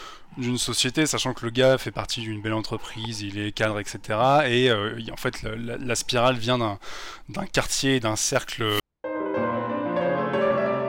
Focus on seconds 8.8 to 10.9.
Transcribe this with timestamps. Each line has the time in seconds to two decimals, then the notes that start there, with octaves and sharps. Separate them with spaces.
9.04 D#4 C5
9.15 B4
9.20 G3
9.26 B4
9.34 A#2 C5
9.43 B4
9.53 C4
9.69 D4
9.86 F3
9.96 C#5
10.01 C#3 C5
10.17 A3
10.33 G3 C#5
10.41 D5
10.50 C3
10.58 E5
10.66 D5